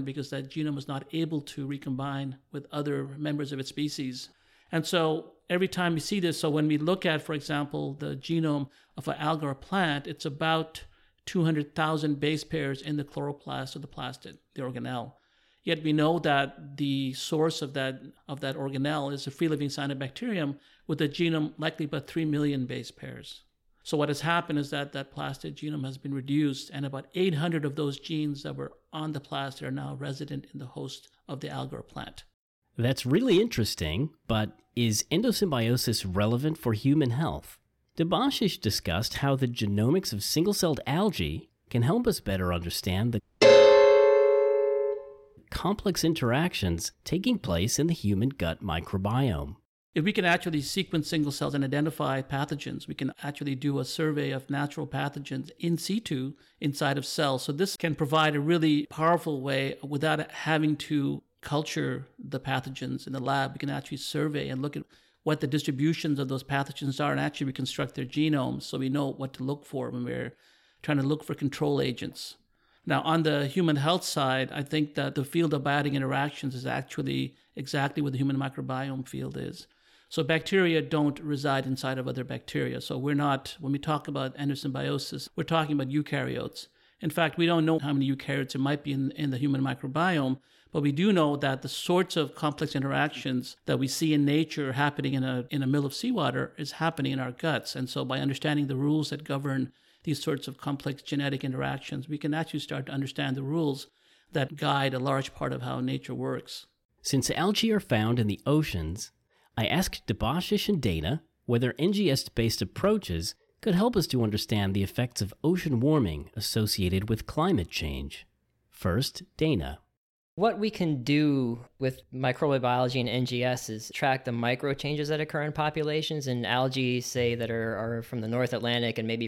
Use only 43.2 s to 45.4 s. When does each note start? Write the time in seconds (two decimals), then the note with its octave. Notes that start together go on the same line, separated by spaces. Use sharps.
43.42 G#4 A4 C5 C#5